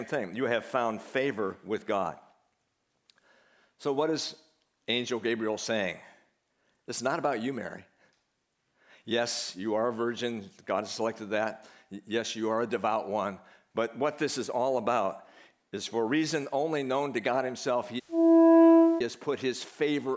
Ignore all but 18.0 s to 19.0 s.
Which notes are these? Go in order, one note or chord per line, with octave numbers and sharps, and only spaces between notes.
E4